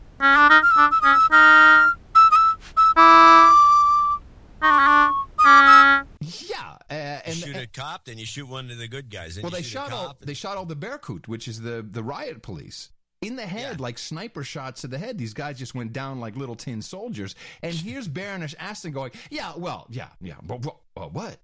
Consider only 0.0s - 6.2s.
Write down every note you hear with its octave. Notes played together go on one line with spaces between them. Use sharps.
C#4
D4
D#4 F6
F6
E6
D4
E6
C#4 D#6
E6
D#4 F6
E6
D#6
E6
E6
E4 D6
D#4 C#6
D4
C#4
D4
D#6
C#4 D6
E6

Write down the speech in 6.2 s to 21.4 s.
Yeah, uh, You and shoot a cop, then you shoot one of the good guys. Then well, you they shoot shot a all cop. they shot all the Berkut, which is the the riot police. In the head, Yeah. like sniper shots to the head. These guys just went down like little tin soldiers. And here's Baroness Ashton going, "Yeah, well, yeah, yeah, but, but, but what?